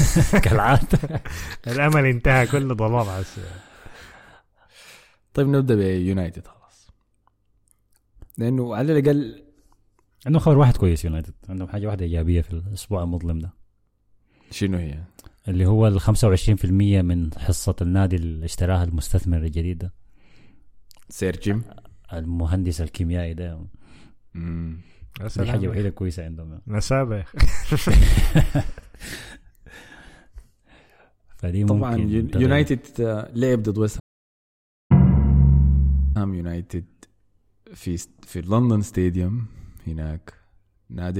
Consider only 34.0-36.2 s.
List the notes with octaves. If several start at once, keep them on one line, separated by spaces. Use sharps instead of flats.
C#2 C#3 F#3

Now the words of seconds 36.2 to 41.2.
هام يونايتد في في لندن ستاديوم هناك نادي